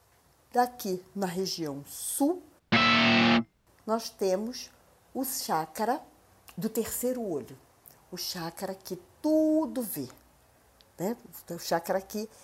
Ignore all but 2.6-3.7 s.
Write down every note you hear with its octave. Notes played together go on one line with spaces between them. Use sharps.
A#2 E5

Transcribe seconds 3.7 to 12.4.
nós temos o chakra do terceiro olho, o chakra que tudo vê. Né? O chakra que,